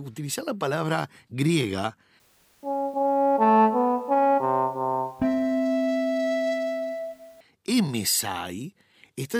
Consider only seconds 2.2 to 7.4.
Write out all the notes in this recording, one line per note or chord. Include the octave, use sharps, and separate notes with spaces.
C#4
C#4
A3
B3
C#4
C3
C3
C4 E5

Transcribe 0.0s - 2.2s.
utilizar la palabra griega,